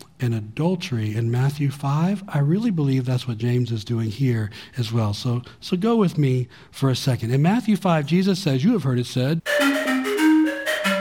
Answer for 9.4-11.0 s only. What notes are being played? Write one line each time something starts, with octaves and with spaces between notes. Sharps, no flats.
D5
C#4
D#5
C4
G#4
D#4
C#5
D#5
G3